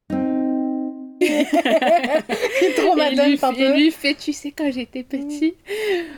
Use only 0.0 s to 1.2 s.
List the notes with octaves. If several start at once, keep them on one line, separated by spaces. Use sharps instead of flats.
C4 D#4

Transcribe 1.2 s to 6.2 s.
il madame un fait- il peu. lui fait, tu sais, quand j'étais petit,